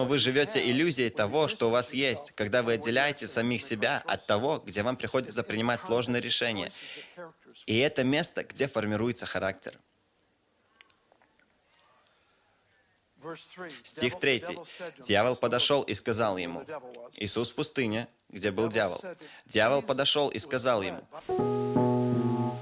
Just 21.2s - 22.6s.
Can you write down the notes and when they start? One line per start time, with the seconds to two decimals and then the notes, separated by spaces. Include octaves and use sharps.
21.29 F#4
21.38 B2 G#4
21.76 B2
22.12 A#2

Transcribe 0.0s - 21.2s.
вы живете иллюзией того, что у вас есть, когда вы отделяете самих себя от того, где вам приходится принимать сложные решения. И это место, где формируется характер. Стих 3. Дьявол подошел и сказал ему, Иисус в пустыне, где был дьявол. Дьявол подошел и сказал ему,